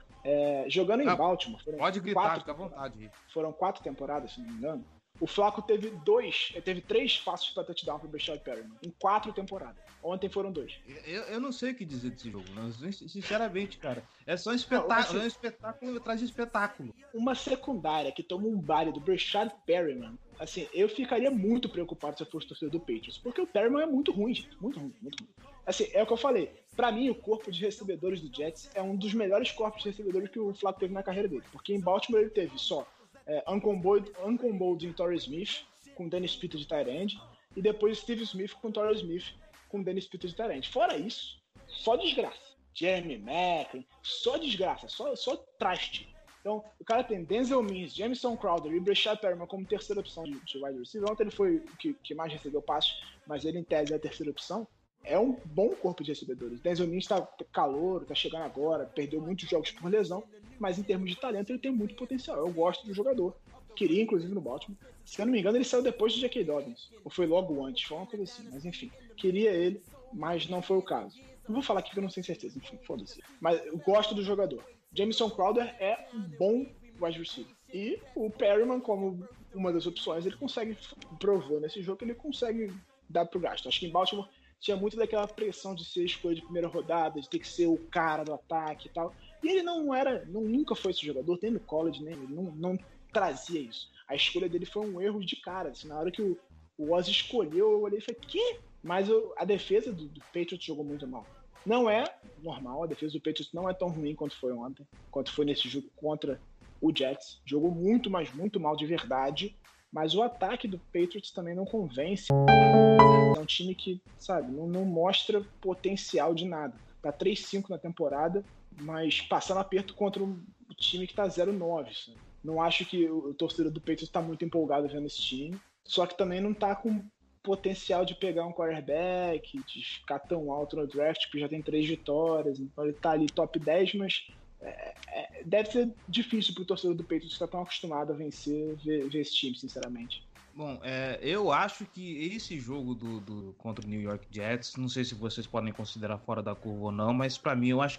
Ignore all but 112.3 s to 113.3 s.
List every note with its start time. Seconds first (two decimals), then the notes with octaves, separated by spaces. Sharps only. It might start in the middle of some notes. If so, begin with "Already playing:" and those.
Already playing: C#3
112.48 A3 G5
112.73 A3
112.99 C#3 B5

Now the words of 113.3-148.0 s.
É um time que, sabe, não, não mostra potencial de nada. Tá 3-5 na temporada, mas passando aperto contra um time que tá 0-9. sabe? Não acho que o, torcedor do Patriots tá muito empolgado vendo esse time. Só que também não tá com potencial de pegar um quarterback, de ficar tão alto no draft, porque já tem três vitórias, então ele tá ali top 10, mas é, é, deve ser difícil pro torcedor do Patriots estar tão acostumado a vencer, ver, ver esse time, sinceramente. Bom, é, eu acho que esse jogo do, do- contra o New York Jets, não sei se vocês podem considerar fora da curva ou não, mas pra mim eu acho